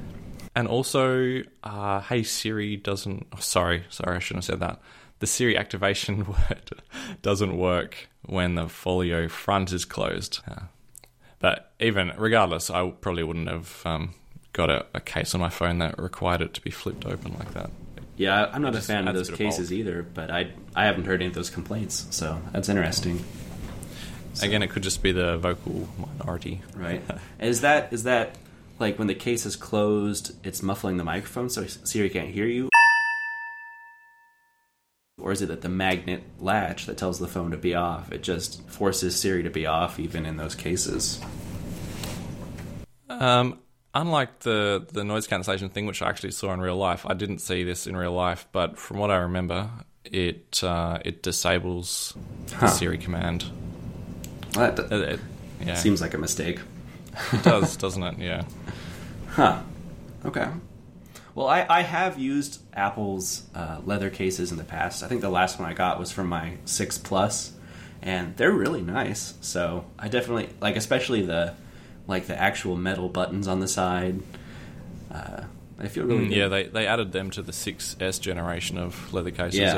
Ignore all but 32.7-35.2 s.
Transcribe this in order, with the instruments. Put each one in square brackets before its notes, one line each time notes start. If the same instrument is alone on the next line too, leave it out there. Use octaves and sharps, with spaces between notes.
[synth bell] A#5 A6 E7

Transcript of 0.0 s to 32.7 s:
And also, uh, Hey Siri doesn't. oh, sorry, sorry, I shouldn't have said that. The Siri activation word doesn't work when the folio front is closed. Uh, but even regardless, I probably wouldn't have um, got a, a case on my phone that required it to be flipped open like that. Yeah, I'm not a fan of those of cases bulk. either, but I I haven't heard any of those complaints, so that's interesting. Again, it could just be the vocal minority. Right? is that is that like when the case is closed, it's muffling the microphone so Siri can't hear you,